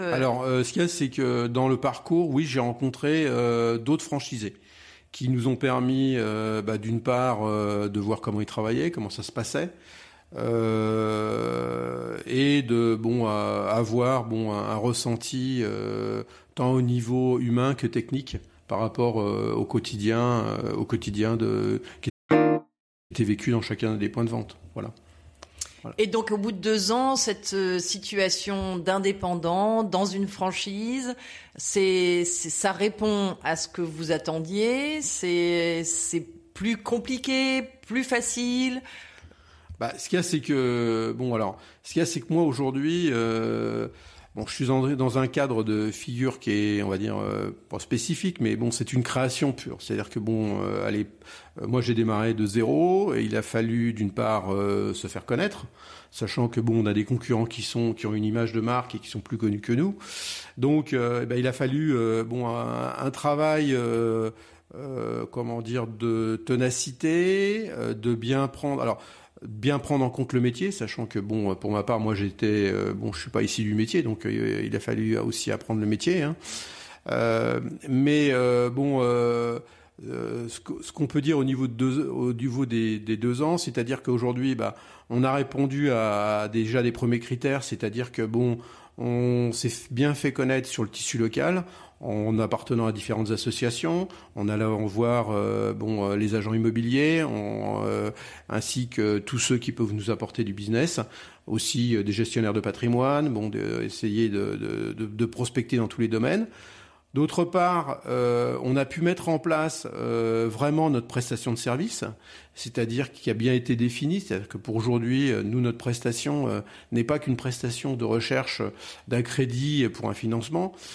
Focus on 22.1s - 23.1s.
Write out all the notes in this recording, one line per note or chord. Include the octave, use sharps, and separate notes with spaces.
D#3 A#3 D4 F4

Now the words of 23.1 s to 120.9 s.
était vécu dans chacun des points de vente voilà. Et donc au bout de deux ans, cette situation d'indépendant dans une franchise, c'est ça répond à ce que vous attendiez. C'est c'est plus compliqué, plus facile. Bah, ce qu'il y a, c'est que bon, alors, ce qu'il y a, c'est que moi aujourd'hui, euh, bon, je suis dans un cadre de figure qui est, on va dire, euh, pas spécifique, mais bon, c'est une création pure. C'est-à-dire que bon, euh, allez, euh, moi j'ai démarré de zéro et il a fallu d'une part se faire connaître, sachant que bon, on a des concurrents qui sont qui ont une image de marque et qui sont plus connus que nous. Donc, eh ben, il a fallu bon un, un travail. Euh, comment dire de ténacité, de bien prendre. Alors, bien prendre en compte le métier, sachant que bon, pour ma part, moi j'étais euh, bon, je suis pas ici du métier, donc euh, il a fallu aussi apprendre le métier. Hein. Euh, mais bon, ce qu'on peut dire au niveau de deux, au niveau des, des deux ans, c'est-à-dire qu'aujourd'hui, bah, on a répondu à déjà des premiers critères, c'est-à-dire que bon, on s'est bien fait connaître sur le tissu local en appartenant à différentes associations, en allant voir euh, bon euh, les agents immobiliers, euh, ainsi que tous ceux qui peuvent nous apporter du business, aussi des gestionnaires de patrimoine, bon de, essayer de, de, de prospecter dans tous les domaines. D'autre part, euh, on a pu mettre en place euh, vraiment notre prestation de service, c'est-à-dire qui a bien été définie, c'est-à-dire que pour aujourd'hui, euh, nous, notre prestation n'est pas qu'une prestation de recherche d'un crédit pour un financement.